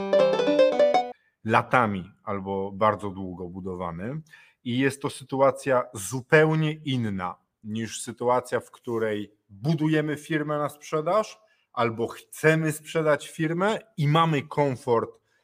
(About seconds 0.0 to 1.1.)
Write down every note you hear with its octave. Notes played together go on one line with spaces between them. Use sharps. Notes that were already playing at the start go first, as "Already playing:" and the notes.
Already playing: G3
D5
E3 C5
A4
B4
D4
C5
B3
D5
F#5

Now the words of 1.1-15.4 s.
latami albo bardzo długo budowany. I jest to sytuacja zupełnie inna niż sytuacja, w której budujemy firmę na sprzedaż albo chcemy sprzedać firmę i mamy komfort